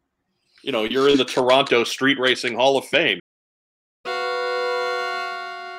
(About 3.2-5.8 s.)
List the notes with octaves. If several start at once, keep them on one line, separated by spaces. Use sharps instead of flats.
F#4 B4 F5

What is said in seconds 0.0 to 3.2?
You know, you're in the Toronto Street Racing Hall of Fame.